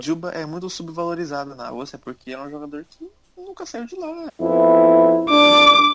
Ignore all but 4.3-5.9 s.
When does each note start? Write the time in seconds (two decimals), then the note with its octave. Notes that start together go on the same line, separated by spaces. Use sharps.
4.41 F2 B3 E4
5.30 D4 D6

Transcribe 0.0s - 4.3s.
Juba é muito subvalorizado na Rússia porque é um jogador que nunca saiu de lá.